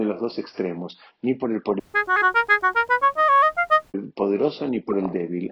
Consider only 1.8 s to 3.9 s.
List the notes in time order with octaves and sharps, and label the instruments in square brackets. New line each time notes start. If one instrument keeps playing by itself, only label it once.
[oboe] G#4
F#4
G#4
F#4
A#4
G#4
F#4
A#4
B4
C#5
D#5
C#5
D#5
F5
D#5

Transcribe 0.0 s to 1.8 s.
los dos extremos, ni por el,